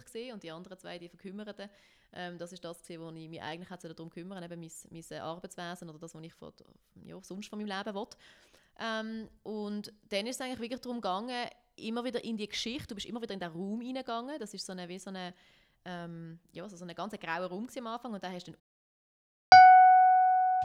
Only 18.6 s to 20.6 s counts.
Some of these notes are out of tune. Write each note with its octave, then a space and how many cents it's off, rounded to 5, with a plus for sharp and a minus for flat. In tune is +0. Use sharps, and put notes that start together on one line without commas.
F#5 +5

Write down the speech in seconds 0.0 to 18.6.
gesehen und die anderen zwei, die verkümmerten, ähm, das ist das gewesen, wo ich mich eigentlich darum kümmern, eben mein, mein Arbeitswesen oder das, was ich von, ja, sonst von meinem Leben will. Ähm, und dann ist es eigentlich wirklich darum gegangen, immer wieder in die Geschichte, du bist immer wieder in den Raum hineingegangen, das ist so eine, wie so eine ähm, ja, also so ein ganz grauer Raum am Anfang und dann hast du dann